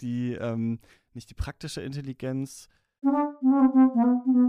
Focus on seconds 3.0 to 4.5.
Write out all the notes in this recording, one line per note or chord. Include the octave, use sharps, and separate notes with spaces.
C#4
D4
C4
C#4
C4
C4
A#3
B3
C4
B3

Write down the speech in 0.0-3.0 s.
die, ähm, nicht die praktische Intelligenz,